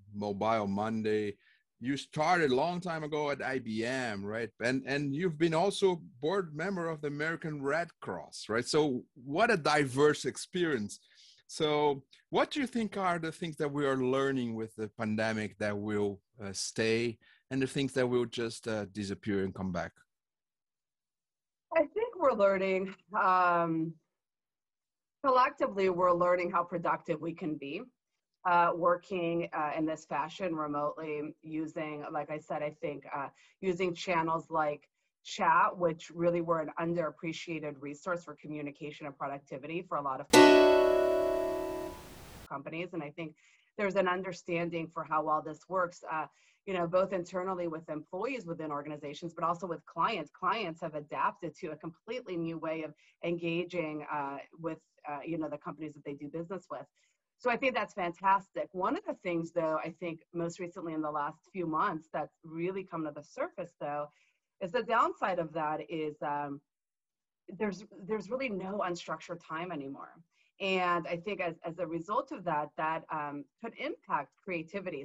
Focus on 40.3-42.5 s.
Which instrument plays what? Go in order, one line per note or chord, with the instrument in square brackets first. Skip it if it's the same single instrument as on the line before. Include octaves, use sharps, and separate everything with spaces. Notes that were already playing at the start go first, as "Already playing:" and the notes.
[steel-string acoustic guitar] D4 E4 F#4 C#5 D#5 E5